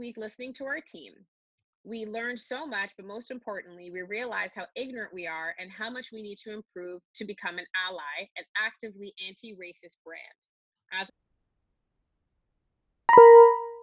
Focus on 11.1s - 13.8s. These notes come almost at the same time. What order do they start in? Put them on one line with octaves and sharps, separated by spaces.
A#5 B5 A#4